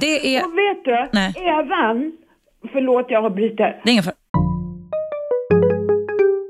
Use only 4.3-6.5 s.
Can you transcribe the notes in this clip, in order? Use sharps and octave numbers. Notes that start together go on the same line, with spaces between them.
G1 F2 D3 F3 B5
D#5
D5
B4
G2 F3 G#3 G#4
B4
G#4
G#4
G#4
G4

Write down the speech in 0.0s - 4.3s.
det är- Och vet du, Nej. även, förlåt jag avbryter, Det är ingen fara.